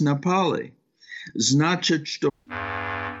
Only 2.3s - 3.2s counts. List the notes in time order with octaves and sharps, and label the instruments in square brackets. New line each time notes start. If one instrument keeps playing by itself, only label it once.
[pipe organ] E2 G2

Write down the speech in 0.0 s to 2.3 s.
напали. Значит, что